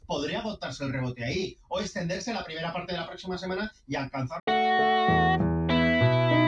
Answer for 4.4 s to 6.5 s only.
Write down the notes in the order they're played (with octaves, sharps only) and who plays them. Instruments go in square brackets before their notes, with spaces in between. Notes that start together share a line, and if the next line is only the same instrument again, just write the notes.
[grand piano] A3 [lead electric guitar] F#4
[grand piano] A3
E2
E2
[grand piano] B3 [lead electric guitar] E4
[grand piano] B2
D#4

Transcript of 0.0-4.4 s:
podría agotarse el rebote ahí o extenderse la primera parte de la próxima semana y alcanzar